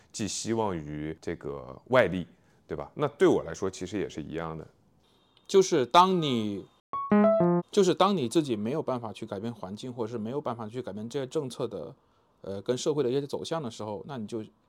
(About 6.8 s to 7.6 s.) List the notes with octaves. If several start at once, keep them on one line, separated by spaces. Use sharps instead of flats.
C#6
G#3
E5
F3